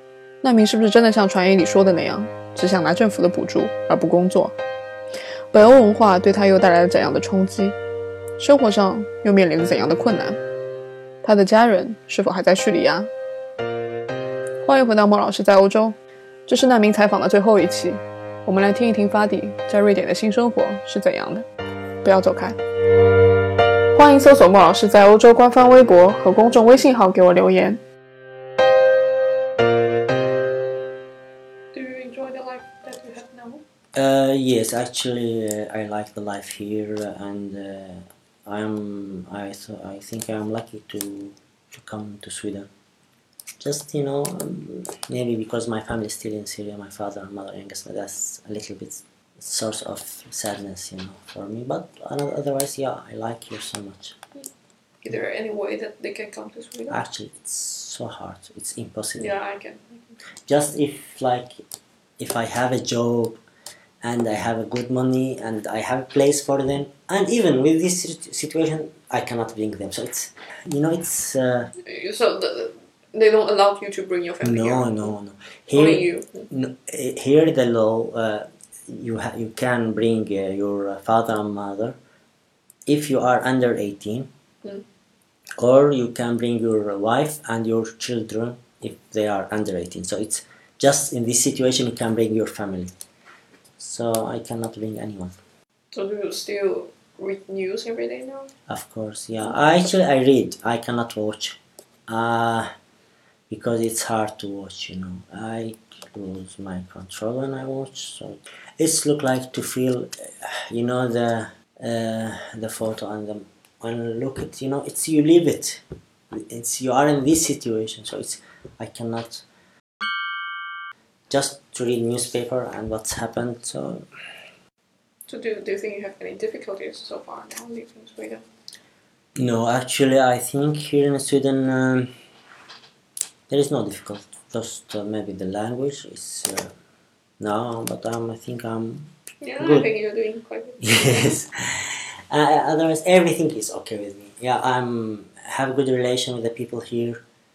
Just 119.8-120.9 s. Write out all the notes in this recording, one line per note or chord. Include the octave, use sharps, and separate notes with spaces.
D6 F6 G6 C#7 F#7 G7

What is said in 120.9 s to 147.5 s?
just to read newspaper and what's happened so. So do, do you think you have any difficulties so far now living in sweden? No actually i think here in sweden um, there is no difficulty just uh, maybe the language is uh, no but um, i think i'm yeah, Good. I think you're doing quite good. yes. Uh, otherwise, everything is okay with me. Yeah, I'm have a good relation with the people here.